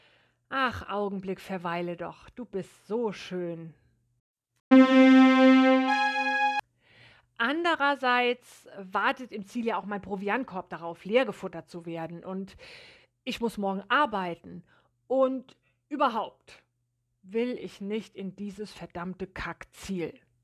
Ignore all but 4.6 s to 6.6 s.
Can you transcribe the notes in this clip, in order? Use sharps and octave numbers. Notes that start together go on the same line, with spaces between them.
C4
G#5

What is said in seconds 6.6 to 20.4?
Andererseits wartet im Ziel ja auch mein Proviantkorb darauf, leergefuttert zu werden. Und ich muss morgen arbeiten. Und überhaupt will ich nicht in dieses verdammte Kackziel.